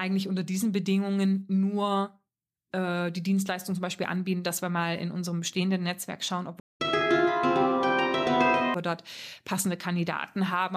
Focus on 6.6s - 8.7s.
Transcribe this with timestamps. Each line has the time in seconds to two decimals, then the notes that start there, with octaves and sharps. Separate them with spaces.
6.81 E5
6.93 G#4
7.10 F4
7.27 B5
7.43 C4
7.56 G3
7.83 G5
7.99 A#5
8.14 E5
8.27 B3
8.40 C5
8.54 D#5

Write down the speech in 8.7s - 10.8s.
wir dort passende Kandidaten haben.